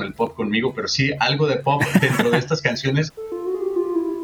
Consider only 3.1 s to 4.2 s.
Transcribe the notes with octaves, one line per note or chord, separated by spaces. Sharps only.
A4
F4
F#4
G#4
G4
F4
E4